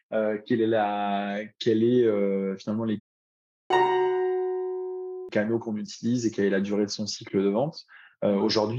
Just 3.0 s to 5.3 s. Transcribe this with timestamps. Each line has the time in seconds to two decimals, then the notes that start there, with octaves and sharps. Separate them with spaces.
3.70 F#4 F#5 A#5